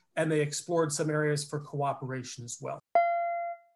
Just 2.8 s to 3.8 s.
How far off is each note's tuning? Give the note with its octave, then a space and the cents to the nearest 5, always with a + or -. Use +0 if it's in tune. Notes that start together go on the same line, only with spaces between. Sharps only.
F5 -30